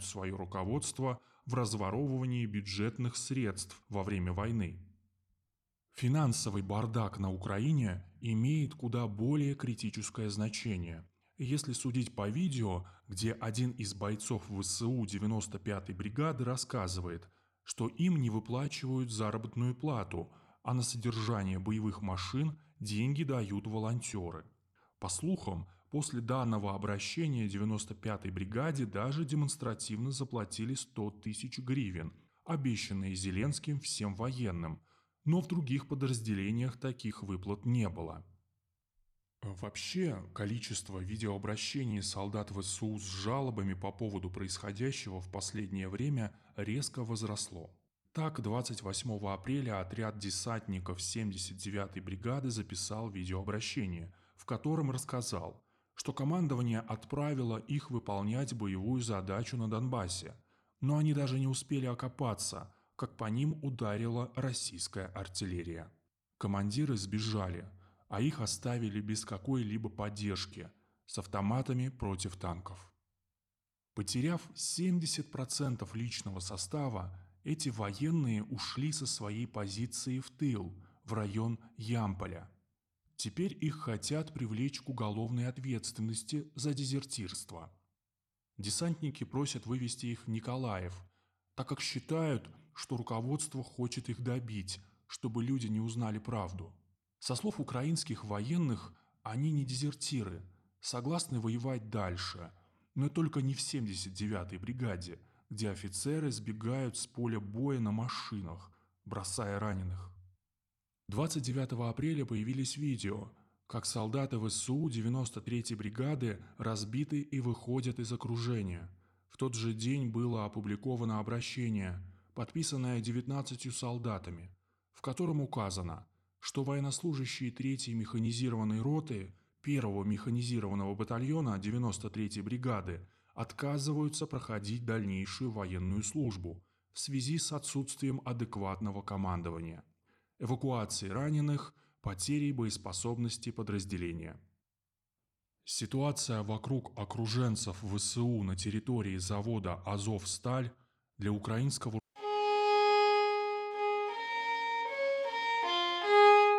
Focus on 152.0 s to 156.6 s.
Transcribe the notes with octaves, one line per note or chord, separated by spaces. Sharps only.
G#4
G#4
A#4
C#5
A#4
F4
G#4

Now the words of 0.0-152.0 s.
свое руководство в разворовывании бюджетных средств во время войны. Финансовый бардак на Украине имеет куда более критическое значение. Если судить по видео, где один из бойцов ВСУ 95-й бригады рассказывает, что им не выплачивают заработную плату, а на содержание боевых машин деньги дают волонтеры– по слухам, после данного обращения 95-й бригаде даже демонстративно заплатили 100 тысяч гривен, обещанные Зеленским всем военным, но в других подразделениях таких выплат не было. Вообще, количество видеообращений солдат ВСУ с жалобами по поводу происходящего в последнее время резко возросло. Так, 28 апреля отряд десантников 79-й бригады записал видеообращение– в котором рассказал, что командование отправило их выполнять боевую задачу на Донбассе, но они даже не успели окопаться, как по ним ударила российская артиллерия. Командиры сбежали, а их оставили без какой-либо поддержки, с автоматами против танков. Потеряв 70% личного состава, эти военные ушли со своей позиции в тыл, в район Ямполя– Теперь их хотят привлечь к уголовной ответственности за дезертирство. Десантники просят вывести их в Николаев, так как считают, что руководство хочет их добить, чтобы люди не узнали правду. Со слов украинских военных, они не дезертиры, согласны воевать дальше, но только не в 79-й бригаде, где офицеры сбегают с поля боя на машинах, бросая раненых. 29 апреля появились видео, как солдаты ВСУ 93-й бригады разбиты и выходят из окружения. В тот же день было опубликовано обращение, подписанное 19 солдатами, в котором указано, что военнослужащие 3-й механизированной роты 1-го механизированного батальона 93-й бригады отказываются проходить дальнейшую военную службу в связи с отсутствием адекватного командования эвакуации раненых, потерей боеспособности подразделения. Ситуация вокруг окруженцев ВСУ на территории завода «Азов-Сталь» для украинского